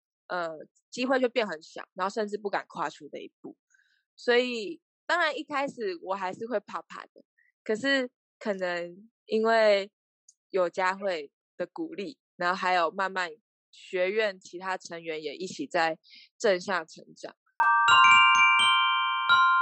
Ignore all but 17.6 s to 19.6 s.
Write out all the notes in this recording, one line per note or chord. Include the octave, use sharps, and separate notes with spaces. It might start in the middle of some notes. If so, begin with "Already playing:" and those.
Already playing: A#5 D6 G6
C6 F6 F7
D7
F7
D7
C6 F6 G7
C6 F6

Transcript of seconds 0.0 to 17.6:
呃机会就变很小，然后甚至不敢跨出的一步。所以当然一开始我还是会怕怕的，可是可能因为有佳慧的鼓励，然后还有慢慢学院其他成员也一起在正向成长，